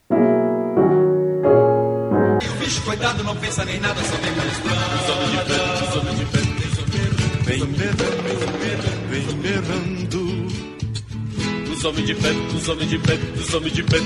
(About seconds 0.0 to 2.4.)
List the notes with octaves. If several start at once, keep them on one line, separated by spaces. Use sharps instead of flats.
B2 F#3 A#3 E4 G#4
D#3 F#3 C#4 F#4
A#2 A#3 C#4 G#4
G#2 F#3 B3 D#4 G#4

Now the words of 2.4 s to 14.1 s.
E o bicho, coitado, não pensa nem nada, só vem pela estrada. Os homens de preto, os homens de preto, vem berrando, vem berrando os homens de preto, os homens de preto, os homens de preto.